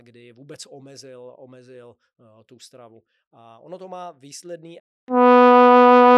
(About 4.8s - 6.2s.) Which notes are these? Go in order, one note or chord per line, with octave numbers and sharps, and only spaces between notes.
B3